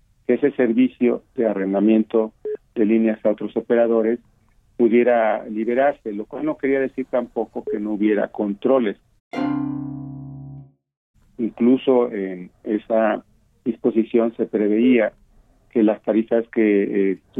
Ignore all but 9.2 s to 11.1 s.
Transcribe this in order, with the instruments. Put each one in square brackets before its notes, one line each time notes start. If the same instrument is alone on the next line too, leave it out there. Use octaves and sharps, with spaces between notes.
[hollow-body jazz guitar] C#2 C4 D4 B4 F5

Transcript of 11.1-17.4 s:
Incluso en esa disposición se preveía que las tarifas que eh,